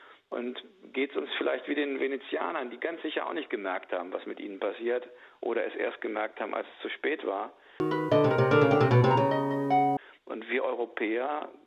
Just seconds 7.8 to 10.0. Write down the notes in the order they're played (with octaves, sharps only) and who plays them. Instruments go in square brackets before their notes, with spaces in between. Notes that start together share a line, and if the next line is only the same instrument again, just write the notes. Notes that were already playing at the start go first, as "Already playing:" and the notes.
Already playing: [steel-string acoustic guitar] D#3 [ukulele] F#4
[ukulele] B4
[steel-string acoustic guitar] D3 [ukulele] D#5
[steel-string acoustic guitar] C3
[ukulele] A#4
[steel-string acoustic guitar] C3
[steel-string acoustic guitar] D3 [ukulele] A#4
[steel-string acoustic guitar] C#3
[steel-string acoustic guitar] D3 [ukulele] G5
[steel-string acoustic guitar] C3
[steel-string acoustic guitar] B2 [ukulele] B4
[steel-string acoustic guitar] C3
[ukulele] A#5
[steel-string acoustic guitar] C#3
[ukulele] D#5
D#5
F#5